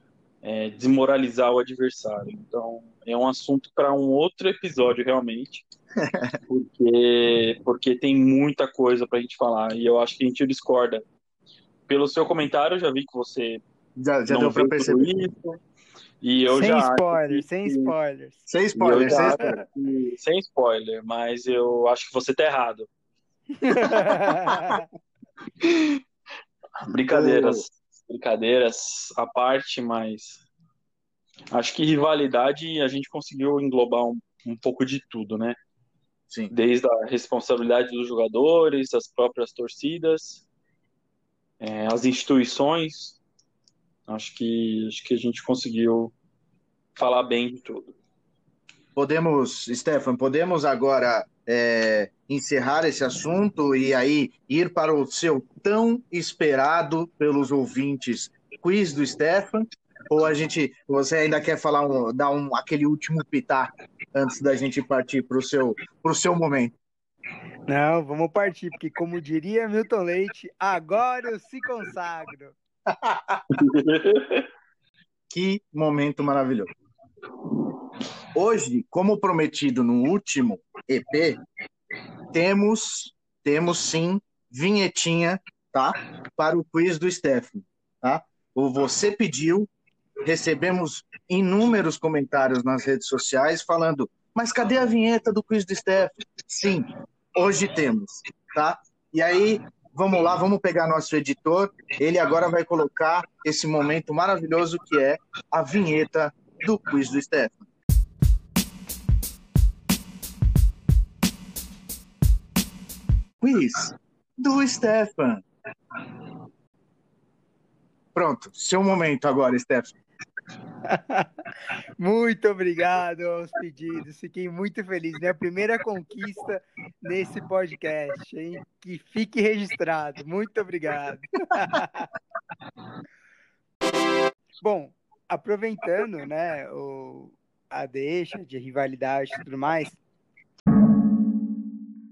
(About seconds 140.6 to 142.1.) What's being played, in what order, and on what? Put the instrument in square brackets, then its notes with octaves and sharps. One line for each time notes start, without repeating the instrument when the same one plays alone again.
[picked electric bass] G#3 A3 C#4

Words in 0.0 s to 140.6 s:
é, desmoralizar o adversário. Então, é um assunto para um outro episódio, realmente. porque, porque tem muita coisa para a gente falar. E eu acho que a gente discorda. Pelo seu comentário, eu já vi que você. Já, já deu para perceber. Isso. E eu sem já spoiler, sem spoilers. Sem spoiler, sem spoiler. sem spoiler, mas eu acho que você tá errado. brincadeiras, brincadeiras à parte, mas acho que rivalidade a gente conseguiu englobar um, um pouco de tudo, né? Sim. Desde a responsabilidade dos jogadores, as próprias torcidas, é, as instituições, Acho que, acho que a gente conseguiu falar bem de tudo. Podemos, Stefan, podemos agora é, encerrar esse assunto e aí ir para o seu tão esperado pelos ouvintes quiz do Stefan? Ou a gente, você ainda quer falar, um, dar um, aquele último pitaco antes da gente partir para o seu, pro seu momento? Não, vamos partir, porque como diria Milton Leite, agora eu se consagro. que momento maravilhoso. Hoje, como prometido no último EP, temos temos sim vinhetinha, tá? Para o quiz do Stefano, tá? O você pediu, recebemos inúmeros comentários nas redes sociais falando: "Mas cadê a vinheta do quiz do Stefano?" Sim, hoje temos, tá? E aí Vamos lá, vamos pegar nosso editor. Ele agora vai colocar esse momento maravilhoso que é a vinheta do quiz do Stefan. Quiz do Stefan. Pronto, seu momento agora, Stefan. muito obrigado aos pedidos. Fiquei muito feliz. Minha primeira conquista nesse podcast, hein? Que fique registrado. Muito obrigado. Bom, aproveitando, né, o, a deixa de rivalidade e tudo mais,